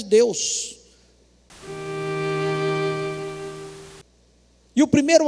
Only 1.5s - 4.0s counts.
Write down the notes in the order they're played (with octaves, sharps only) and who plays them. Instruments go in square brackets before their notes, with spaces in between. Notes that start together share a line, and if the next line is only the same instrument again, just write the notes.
[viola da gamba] D#3 G4